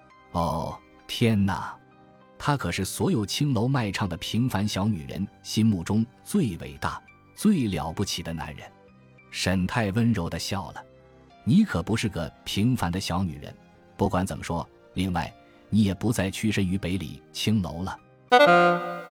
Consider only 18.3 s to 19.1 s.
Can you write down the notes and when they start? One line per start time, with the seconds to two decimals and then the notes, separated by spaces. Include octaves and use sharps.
18.32 B3
18.39 D4
18.46 F3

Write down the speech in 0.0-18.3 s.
哦天哪，她可是所有青楼卖唱的平凡小女人心目中最伟大、最了不起的男人。沈太温柔地笑了，你可不是个平凡的小女人。不管怎么说，另外你也不再屈身于北里青楼了，